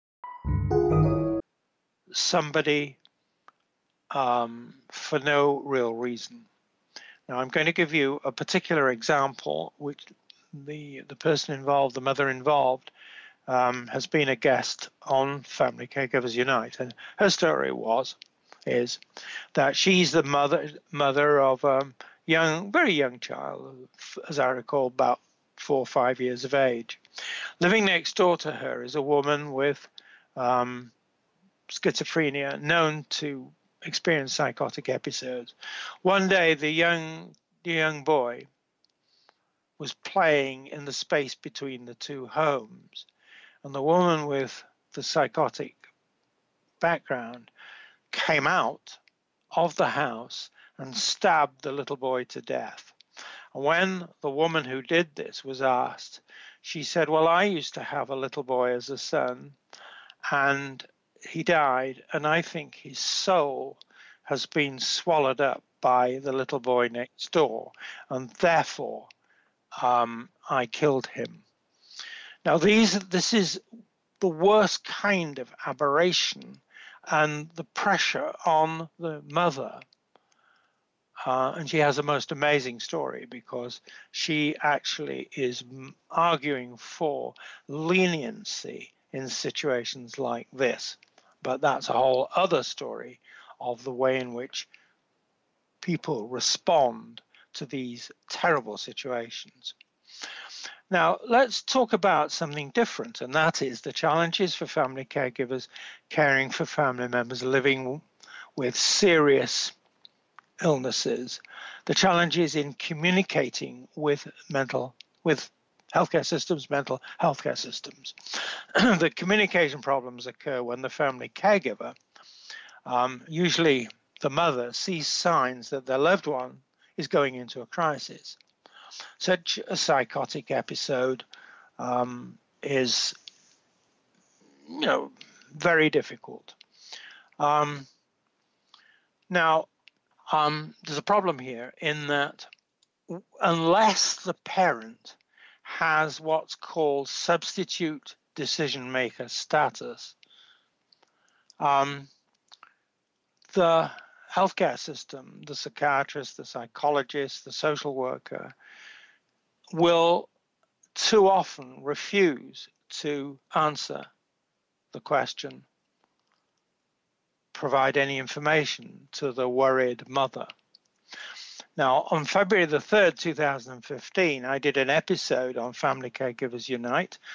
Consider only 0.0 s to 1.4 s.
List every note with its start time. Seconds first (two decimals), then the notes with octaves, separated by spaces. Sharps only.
0.24 B5
0.45 C#2 G2 D3
0.70 F4 G#4 F#5
0.89 G#1 G2 D#3 A#4 D#5 D#6
1.03 E4 A#4 C#5